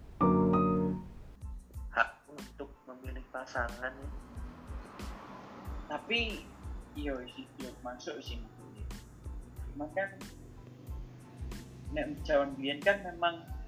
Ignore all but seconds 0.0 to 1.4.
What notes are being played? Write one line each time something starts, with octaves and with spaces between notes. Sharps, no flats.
F#2 D3 F#3 A#3 D6
D#6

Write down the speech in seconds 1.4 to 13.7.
Hak untuk memilih pasangan. Ya. tapi iya sih iya masuk sih cuman kan nek zaman biyen kan memang